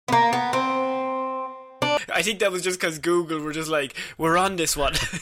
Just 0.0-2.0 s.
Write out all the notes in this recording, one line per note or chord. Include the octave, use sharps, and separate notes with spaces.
B3
A#3
B3
C4
D4